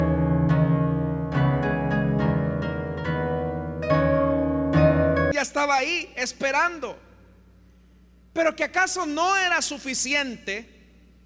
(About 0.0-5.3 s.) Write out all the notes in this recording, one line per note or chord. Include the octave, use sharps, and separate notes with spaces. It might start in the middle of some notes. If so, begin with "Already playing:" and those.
Already playing: D#2 C#3 E3 C#4 C#5
D#2 D#3
C#2 C#3 E3 B3 B4
G#3 G#4
G#3 G#4
E2 D#3 A#3 A#4
A#3 A#4
A#4
E2 D#3 B3 B4
D#5
D#2 D#3 C#4 C#5
E2 D#3 D#4 D#5
C#5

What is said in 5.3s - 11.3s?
ya estaba ahí esperando. Pero que acaso no era suficiente